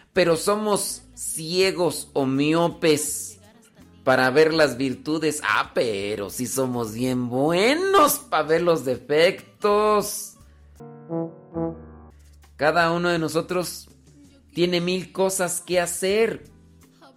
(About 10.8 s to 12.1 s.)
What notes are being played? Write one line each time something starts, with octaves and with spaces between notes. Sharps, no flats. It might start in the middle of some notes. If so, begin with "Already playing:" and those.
Already playing: D3 A#3
E3 F#3
D#2 E3